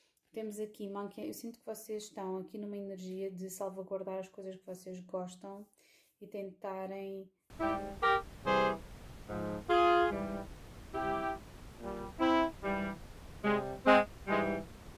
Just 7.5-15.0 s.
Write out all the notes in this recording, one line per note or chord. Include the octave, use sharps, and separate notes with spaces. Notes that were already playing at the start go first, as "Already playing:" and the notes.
G#2 G3 E4 G4
G4 A#4
C3 E3 G3 G#4 C5
G#2 F3
F4 G#4
G#2 E3 G3
C3 G3 E4 G4
A#2 G3
C4 E4
G#2 E3 G3
C3 G3 G#3
G#3 C4
G#2 E3 G3 G#3